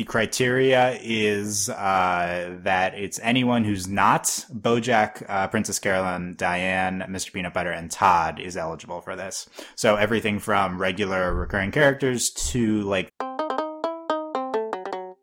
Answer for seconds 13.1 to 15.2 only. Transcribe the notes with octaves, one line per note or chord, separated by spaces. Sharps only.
C4
D#4
C4
D#4
E4
D#4
C4
A3
F#3
G3
F#3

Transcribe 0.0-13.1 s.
criteria is, uh, that it's anyone who's not Bojack, uh, Princess Carolyn, Diane, Mr. Peanut Butter, and Todd is eligible for this. So everything from regular recurring characters to like